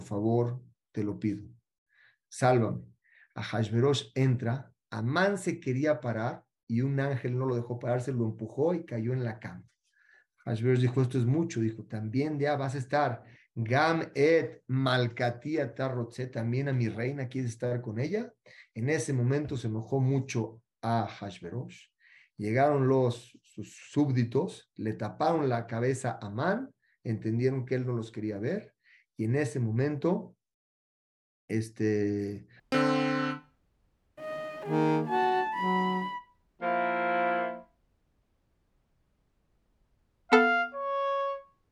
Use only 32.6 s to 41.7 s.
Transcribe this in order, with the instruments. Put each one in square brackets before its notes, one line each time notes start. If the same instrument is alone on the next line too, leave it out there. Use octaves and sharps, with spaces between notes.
[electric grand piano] D3 C4
[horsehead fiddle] D#5
[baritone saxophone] D#3 [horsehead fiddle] A#3 G#4
[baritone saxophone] F#4 [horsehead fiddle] A5
[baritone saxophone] F#3 [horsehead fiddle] B5
[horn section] F3 A#3 E4
[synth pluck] B3 A4 [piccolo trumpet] F5
[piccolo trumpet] C#5